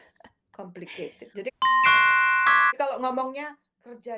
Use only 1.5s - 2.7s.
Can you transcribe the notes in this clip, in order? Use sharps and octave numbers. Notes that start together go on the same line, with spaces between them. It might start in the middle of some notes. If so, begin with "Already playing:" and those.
C6 A#6
C#6 F#6 C7 D7 E7
C#6 D6 E6 G#6 B6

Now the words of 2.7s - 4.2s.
kalau ngomongnya kerja